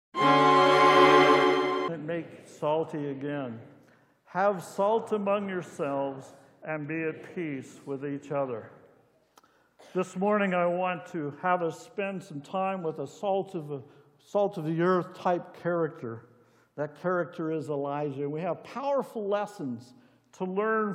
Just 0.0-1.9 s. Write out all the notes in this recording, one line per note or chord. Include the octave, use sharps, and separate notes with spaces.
D3 C#4 F#4 C6